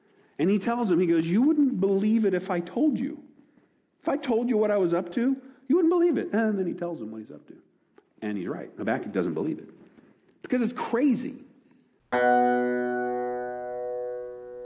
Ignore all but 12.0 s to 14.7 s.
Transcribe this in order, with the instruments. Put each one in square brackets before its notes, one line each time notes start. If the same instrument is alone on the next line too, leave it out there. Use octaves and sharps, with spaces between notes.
[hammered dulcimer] B2 F#5